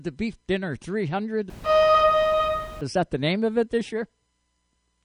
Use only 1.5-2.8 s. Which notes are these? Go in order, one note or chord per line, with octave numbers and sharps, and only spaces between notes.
D#5
D#5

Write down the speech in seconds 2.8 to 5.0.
Is that the name of it this year?